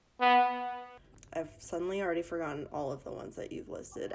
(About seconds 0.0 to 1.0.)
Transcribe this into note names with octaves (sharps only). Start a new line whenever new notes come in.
B3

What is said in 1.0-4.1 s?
I've suddenly already forgotten all of the ones that you've listed.